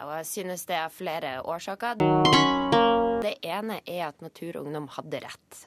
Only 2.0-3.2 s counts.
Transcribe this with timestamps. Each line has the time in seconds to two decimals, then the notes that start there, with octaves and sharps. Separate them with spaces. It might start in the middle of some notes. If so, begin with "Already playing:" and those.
Already playing: D#3 F#3
2.25 C6
2.33 C#4 B5 C#6
2.72 A#3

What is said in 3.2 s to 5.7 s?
Det ene er at Natur og Ungdom hadde rett.